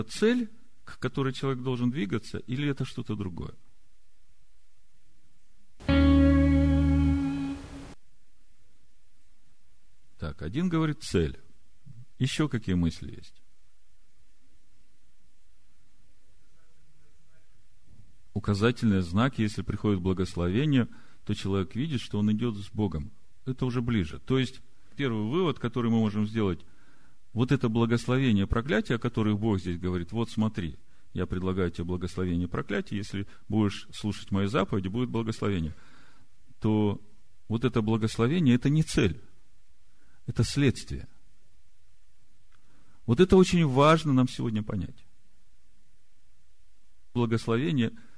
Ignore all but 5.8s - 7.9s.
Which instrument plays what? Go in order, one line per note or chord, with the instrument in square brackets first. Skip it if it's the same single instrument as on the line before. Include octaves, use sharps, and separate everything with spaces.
[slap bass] D#2 D#3 [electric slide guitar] C#4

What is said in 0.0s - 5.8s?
цель, к которой человек должен двигаться, или это что-то другое?